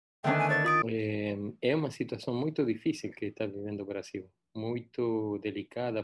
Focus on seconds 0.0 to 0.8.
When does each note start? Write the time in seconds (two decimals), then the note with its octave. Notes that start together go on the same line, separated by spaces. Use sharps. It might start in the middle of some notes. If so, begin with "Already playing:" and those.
0.24 D3 D#3 A3 B3 C#4 D4 G5
0.38 G#5
0.50 C#5 A6
0.65 F4 D#6 D7